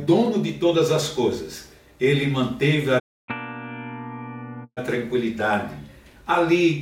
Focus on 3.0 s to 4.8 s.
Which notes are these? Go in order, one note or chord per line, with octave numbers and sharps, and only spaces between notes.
B2 A#3 D4